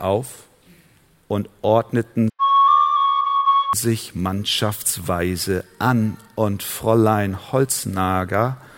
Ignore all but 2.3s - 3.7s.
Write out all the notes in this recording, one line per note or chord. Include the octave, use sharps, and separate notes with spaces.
C#6
D6
C#6
C#6
C#6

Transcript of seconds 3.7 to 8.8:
sich mannschaftsweise an, und Fräulein Holznager